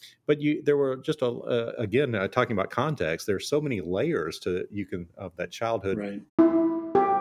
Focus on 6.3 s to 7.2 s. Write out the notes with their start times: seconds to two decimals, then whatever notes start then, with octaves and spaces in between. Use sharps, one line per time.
6.39 E4
6.95 G4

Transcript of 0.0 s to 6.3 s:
But you there were just a uh, again uh, talking about context. There's so many layers to you can of that childhood right.